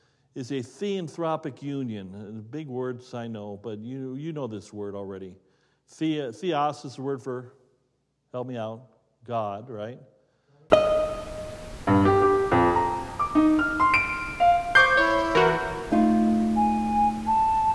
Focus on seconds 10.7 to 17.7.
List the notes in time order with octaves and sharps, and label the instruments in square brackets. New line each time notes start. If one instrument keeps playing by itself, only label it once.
[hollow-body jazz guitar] D#5
[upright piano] G2
G4
G4
F2
A#5
D6
D#4
F6
C6
D7
F5
[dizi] C5 [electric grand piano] C#6 D6 C7 [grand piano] G6
[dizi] E4 [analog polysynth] C#5
[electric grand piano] E3 [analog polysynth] F#4 A#4
[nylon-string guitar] A3 D#4 F4
[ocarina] G#5
A5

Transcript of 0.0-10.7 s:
is a theanthropic union. Big words, I know, but you, you know this word already. The, theos is the word for, help me out, God, right?